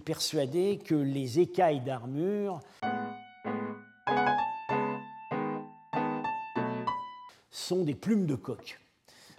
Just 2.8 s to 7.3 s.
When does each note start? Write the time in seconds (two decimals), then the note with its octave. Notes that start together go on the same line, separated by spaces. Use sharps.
2.82 A2 G#3 B3 F#5
3.45 A2 G#3 B3
4.07 C#3 G#3 B3 G#5
4.17 F#5
4.26 G#5
4.38 A5
4.69 C#3 G#3 B3 A5
5.31 D#3 G#3 B3
5.93 D#3 G#3 B3 A5
6.24 A5
6.56 B2 F#3 A3 A5
6.87 B5